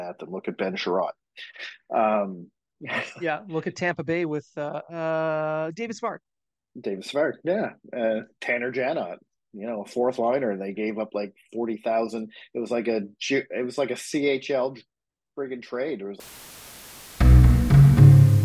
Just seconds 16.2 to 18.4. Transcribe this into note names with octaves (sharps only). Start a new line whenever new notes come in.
B1
A#3
C#3 A#3
G#2 C#3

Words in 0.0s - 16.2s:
at them. Look at Ben Chiarot. Um, yeah, look at Tampa Bay with uh, uh, David Savard. David Savard, yeah, uh, Tanner Jeannot, you know, a fourth liner. They gave up like forty thousand. It was like a it was like a CHL friggin' trade. There was